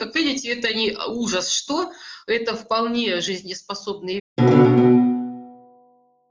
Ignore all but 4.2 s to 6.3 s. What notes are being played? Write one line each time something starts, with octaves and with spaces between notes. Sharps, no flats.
B2 D3
E3
B2 D3
B2
B2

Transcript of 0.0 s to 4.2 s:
Как видите, это не ужас, что это вполне жизнеспособные